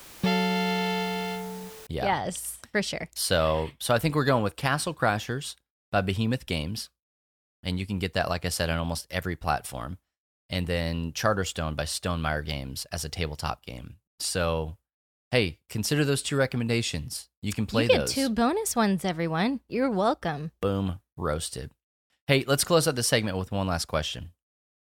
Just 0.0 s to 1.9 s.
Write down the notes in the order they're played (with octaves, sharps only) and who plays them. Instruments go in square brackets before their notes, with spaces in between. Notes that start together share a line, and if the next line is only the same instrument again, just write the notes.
[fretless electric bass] F#3 [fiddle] A4 F5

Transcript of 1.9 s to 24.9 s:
Yeah. Yes, for sure. So so I think we're going with Castle Crashers by Behemoth Games, and you can get that, like I said, on almost every platform. And then Charterstone by Stonemaier Games as a tabletop game. So hey, consider those two recommendations. You can play you get those. two bonus ones, everyone. You're welcome. Boom, roasted. Hey, let's close out the segment with one last question.